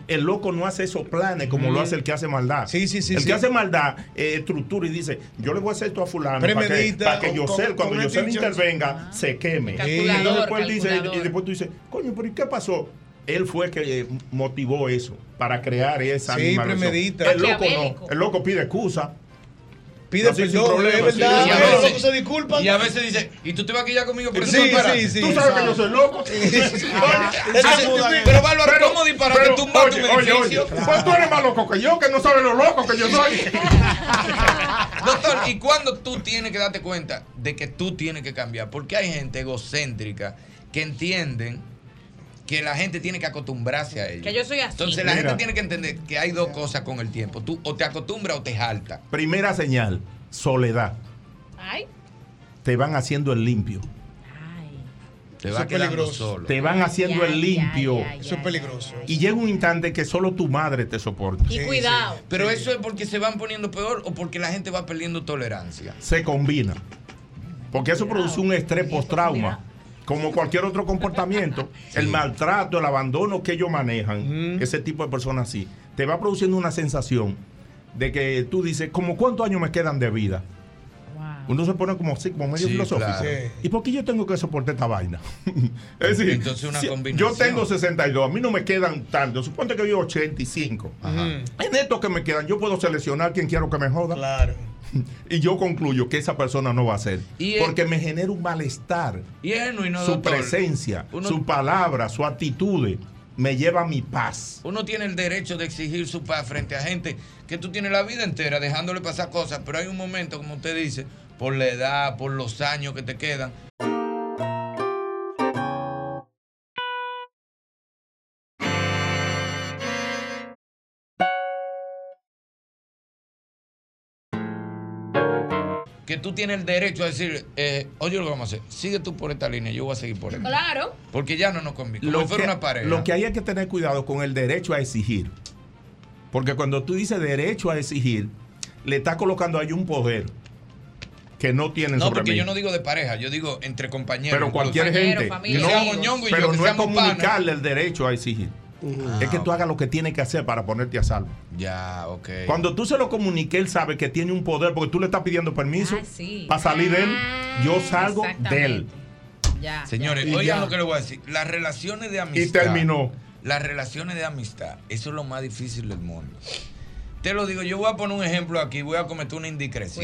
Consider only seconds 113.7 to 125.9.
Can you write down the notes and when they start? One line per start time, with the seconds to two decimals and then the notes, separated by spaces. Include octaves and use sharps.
113.80 A#3 D#4 G4 A4 F5 A5
114.38 A#2 E5 A#5
114.77 F4 G4
115.39 C4 D4 G4 A4 G5 A#5
115.54 E2 C#3 C#5 G5 G#5
116.78 B4
118.59 G2 D3 F3 C4 D5 F#6
119.79 A#3 C4 B4 C#5
121.20 C#5 F#5
124.33 A2 F3 G#3
125.14 D3 F#4 A#4 C#5 F5 G#5 G6
125.50 F#2 D#4 A#4 E5 C6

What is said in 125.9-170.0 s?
que tú tienes el derecho a decir, eh, oye, lo que vamos a hacer, sigue tú por esta línea, yo voy a seguir por esta. Claro. Porque ya no nos conviene. Como Lo si fuera que, una pareja. lo que hay es que tener cuidado con el derecho a exigir. Porque cuando tú dices derecho a exigir, le estás colocando ahí un poder que no tienen no, sobre porque mí. yo no digo de pareja, yo digo entre compañeros. pero cualquier gente. No- yo, pero no es comunicarle el derecho a exigir. es que tú hagas lo que tiene que hacer para ponerte a salvo. Ya, ok. Cuando tú se lo comuniques, él sabe que tiene un poder porque tú le estás pidiendo permiso Ah, sí. para salir de él. Yo salgo de él. Ya. Señores, Y oigan ya. lo que les voy a decir. Las relaciones de amistad. Y terminó. Las relaciones de amistad. Eso es lo más difícil del mundo. Te lo digo, yo voy a poner un ejemplo aquí, voy a cometer una indiscreción.